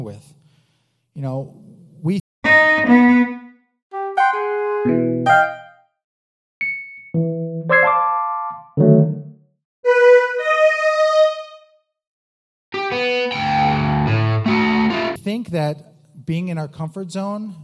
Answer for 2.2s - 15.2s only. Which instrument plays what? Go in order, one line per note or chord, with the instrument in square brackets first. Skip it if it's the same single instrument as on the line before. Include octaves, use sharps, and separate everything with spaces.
[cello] D#4
B3
[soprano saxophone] G4
[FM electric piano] F#5 C6 [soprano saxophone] G5
[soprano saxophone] G#4
[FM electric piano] B2 E3
[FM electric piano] D#5 F5 [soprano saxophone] G5
[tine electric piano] C#7
E3
C5 D5 C6 E6 G#6 C7
F5 A5 C6 D6
D3 D#3 F#3 A3
[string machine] B4
D#5
[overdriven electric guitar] G4
B3
D2 G5
A2
A3 F#4
D#4 F4